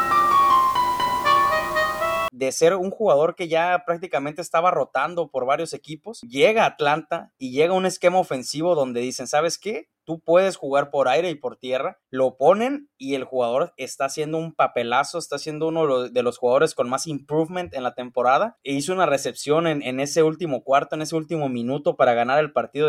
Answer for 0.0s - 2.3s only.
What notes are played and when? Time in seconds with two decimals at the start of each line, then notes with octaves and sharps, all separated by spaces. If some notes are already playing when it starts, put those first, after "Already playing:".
Already playing: E6 A#6
0.11 D6
0.31 C#6
0.50 C6
0.75 B5
1.00 B5
1.25 D5 C#6
1.51 D#5
1.76 D#5
2.01 E5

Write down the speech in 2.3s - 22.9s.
De ser un jugador que ya prácticamente estaba rotando por varios equipos, llega a Atlanta y llega un esquema ofensivo donde dicen, ¿sabes qué? Tú puedes jugar por aire y por tierra, lo ponen y el jugador está haciendo un papelazo, está siendo uno de los jugadores con más improvement en la temporada e hizo una recepción en, ese último cuarto, en ese último minuto para ganar el partido